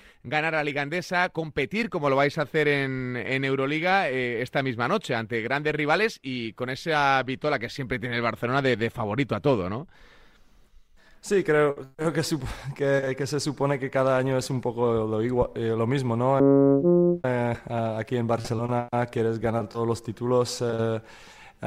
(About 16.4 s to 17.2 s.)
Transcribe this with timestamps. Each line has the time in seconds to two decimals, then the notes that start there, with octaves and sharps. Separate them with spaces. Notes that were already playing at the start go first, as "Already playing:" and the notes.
Already playing: C#3
16.83 F3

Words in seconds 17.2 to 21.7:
Eh, aquí en Barcelona quieres ganar todos los títulos, eh,